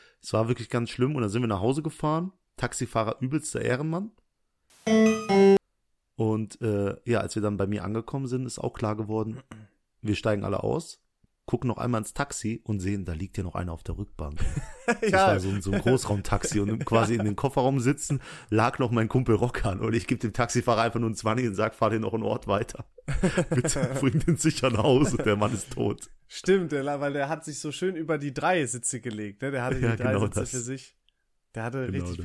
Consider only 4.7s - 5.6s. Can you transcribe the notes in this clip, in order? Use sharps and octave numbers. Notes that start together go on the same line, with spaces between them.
A3
D#6
G3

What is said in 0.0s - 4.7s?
es war wirklich ganz schlimm und dann sind wir nach Hause gefahren. Taxifahrer übelster Ehrenmann.